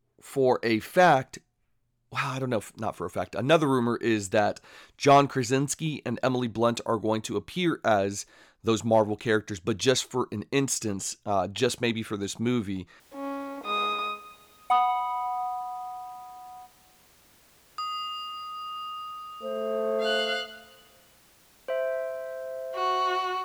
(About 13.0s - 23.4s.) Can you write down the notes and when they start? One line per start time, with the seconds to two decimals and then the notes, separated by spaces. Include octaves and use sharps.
13.14 C#4
13.64 G#3 D#6
14.70 F#5 B5 D#6
17.78 D#6
19.42 A3 C5
20.00 F5 F#6
21.68 C5 E5
22.75 F#4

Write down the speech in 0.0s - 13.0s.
for a fact, I don't know, not for a fact. Another rumor is that John Krasinski and Emily Blunt are going to appear as those Marvel characters, but just for an instance, uh, just maybe for this movie.